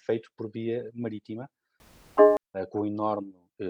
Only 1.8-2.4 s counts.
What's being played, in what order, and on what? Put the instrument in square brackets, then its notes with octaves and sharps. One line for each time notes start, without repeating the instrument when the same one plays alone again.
[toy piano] D4 G#4 D#5 G#5 C6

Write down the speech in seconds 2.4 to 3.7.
com enorme